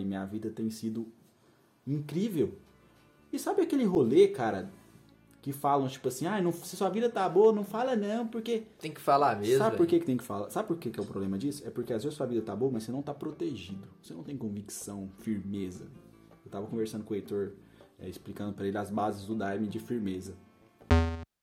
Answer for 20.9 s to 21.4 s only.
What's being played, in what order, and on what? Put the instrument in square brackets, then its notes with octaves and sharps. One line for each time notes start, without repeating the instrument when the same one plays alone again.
[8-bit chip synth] E2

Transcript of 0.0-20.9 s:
Minha vida tem sido incrível. E sabe aquele rolê, cara, que falam, tipo assim, ah, não, se sua vida tá boa, não fala não, porque. Tem que falar mesmo. Sabe por que, que tem que falar? Sabe por que, que é o problema disso? É porque às vezes sua vida tá boa, mas você não tá protegido. Você não tem convicção, firmeza. Eu tava conversando com o Heitor é, explicando para ele as bases do Daime de firmeza.